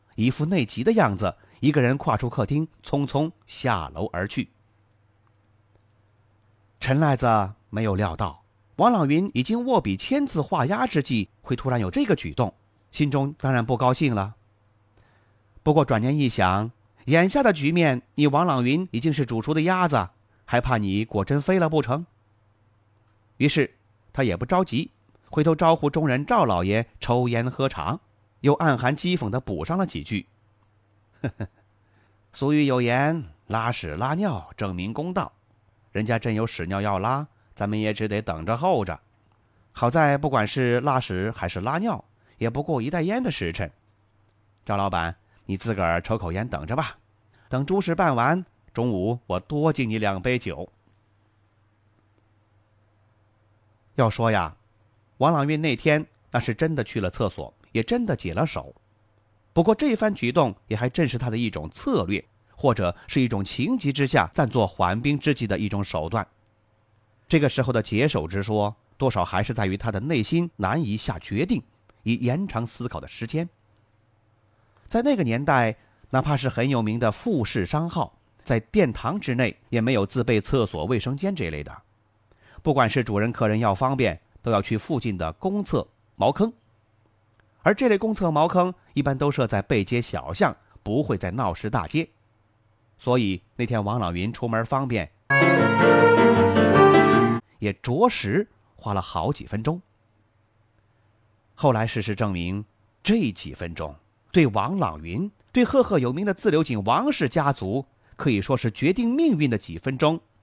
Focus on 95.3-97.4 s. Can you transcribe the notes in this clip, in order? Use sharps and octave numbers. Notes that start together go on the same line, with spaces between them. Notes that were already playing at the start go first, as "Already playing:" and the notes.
Already playing: C#3 C#5
F3 C#4 E4
A2 A#4
F3 A3 D4
A2
G3 A#3 E4
G2
F3 A3 D4
D3 G4
A3 E4
A#2